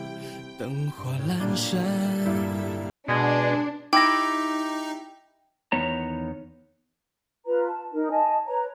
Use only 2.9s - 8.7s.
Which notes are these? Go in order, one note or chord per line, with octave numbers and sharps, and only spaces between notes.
B2 G#3 D4
D#4 E4 G4 G5 D6 A#6
E2 D#3 B3 C#5 A#5
F4 B4 A#5
A5
D#4 A#4
D#5 G#5 A5
B4 C#5 A#5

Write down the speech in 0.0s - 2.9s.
灯火阑珊，